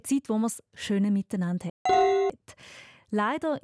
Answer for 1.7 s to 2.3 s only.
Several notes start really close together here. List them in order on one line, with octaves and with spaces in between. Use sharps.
F#5 G4 F5